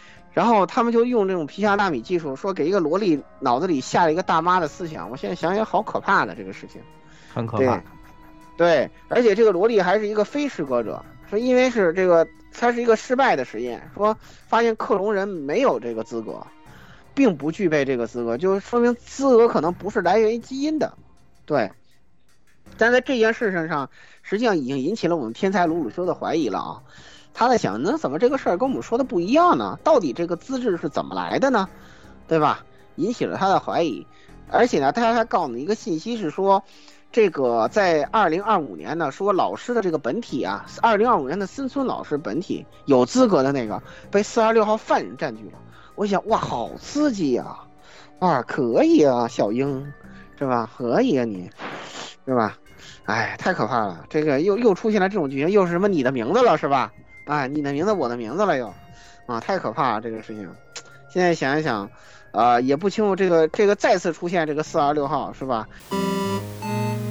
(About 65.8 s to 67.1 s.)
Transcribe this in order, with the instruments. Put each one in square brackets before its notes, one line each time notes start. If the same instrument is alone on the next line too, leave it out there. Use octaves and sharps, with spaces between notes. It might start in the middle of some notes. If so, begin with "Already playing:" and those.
[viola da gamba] F2 [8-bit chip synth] G3 G4 B5
[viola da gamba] G#2
[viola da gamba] A#2 G#3 [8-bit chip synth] A5